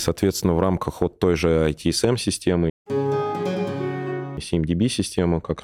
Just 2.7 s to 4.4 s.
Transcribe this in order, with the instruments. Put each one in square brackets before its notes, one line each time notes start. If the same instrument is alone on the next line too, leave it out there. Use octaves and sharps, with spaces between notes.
[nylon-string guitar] C#3 [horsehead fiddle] G#4
[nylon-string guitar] D#3
F3
F#3
F3
C#3
[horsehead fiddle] F#4